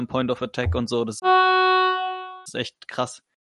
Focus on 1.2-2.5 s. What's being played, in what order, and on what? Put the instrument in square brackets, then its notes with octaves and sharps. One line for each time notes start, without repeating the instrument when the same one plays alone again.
[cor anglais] F#4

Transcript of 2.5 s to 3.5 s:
ist echt krass.